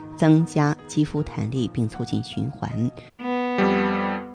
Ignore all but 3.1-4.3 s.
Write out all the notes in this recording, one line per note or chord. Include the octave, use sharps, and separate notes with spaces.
B3
F2 G3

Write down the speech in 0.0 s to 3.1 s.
增加肌肤弹力，并促进循环，